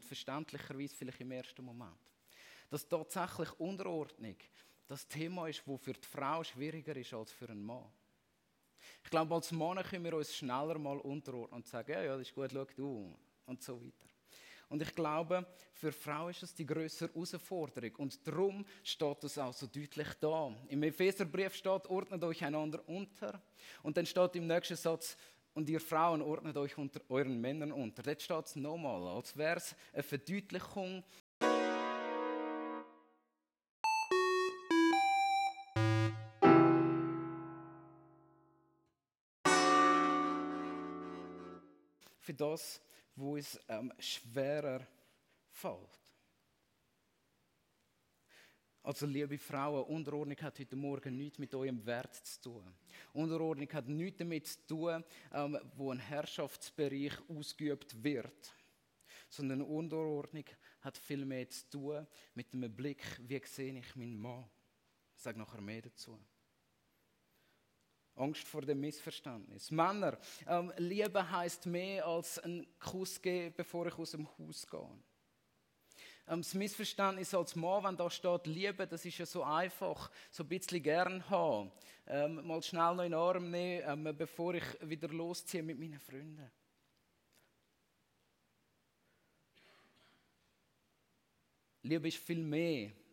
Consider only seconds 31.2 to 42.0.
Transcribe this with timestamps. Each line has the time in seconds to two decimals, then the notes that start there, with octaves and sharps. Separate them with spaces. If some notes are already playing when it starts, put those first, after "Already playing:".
31.41 A#3 D#4 F#4 B4 C#5
33.84 A5
34.11 F#4
34.71 E4
34.93 G5
35.76 A2
36.42 C#2 B2 E3 E4 G4
39.45 F2 D4 F#4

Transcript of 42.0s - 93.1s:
für das, wo es ähm, schwerer fällt. Also, liebe Frauen, Unterordnung hat heute Morgen nichts mit eurem Wert zu tun. Unterordnung hat nichts damit zu tun, ähm, wo ein Herrschaftsbereich ausgeübt wird. Sondern Unterordnung hat viel mehr zu tun mit dem Blick, wie sehe ich meinen Mann. Sage nachher mehr dazu. Angst vor dem Missverständnis. Männer, ähm, Liebe heißt mehr als einen Kuss geben, bevor ich aus dem Haus gehe. Ähm, das Missverständnis als Mann, wenn da steht, Liebe, das ist ja so einfach, so ein bisschen gern haben. Ähm, mal schnell noch in den Arm nehmen, ähm, bevor ich wieder losziehe mit meinen Freunden. Liebe ist viel mehr